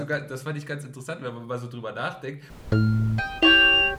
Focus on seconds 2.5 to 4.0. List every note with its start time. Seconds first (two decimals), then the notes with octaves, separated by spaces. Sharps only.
2.72 A2 F6
3.18 D#5 G5
3.42 E4 G4 C#5 G5 F7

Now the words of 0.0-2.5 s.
sogar, das fand ich ganz interessant, wenn man mal so drüber nachdenkt.